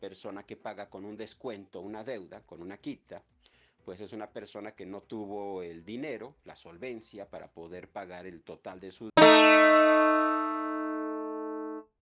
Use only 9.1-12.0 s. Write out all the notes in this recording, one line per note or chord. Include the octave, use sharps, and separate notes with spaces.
A3 D#4